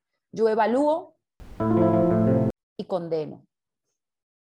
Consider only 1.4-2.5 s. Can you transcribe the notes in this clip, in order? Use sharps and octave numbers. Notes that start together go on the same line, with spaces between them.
A2 E4
F4
F3 E4
F3
A2
C3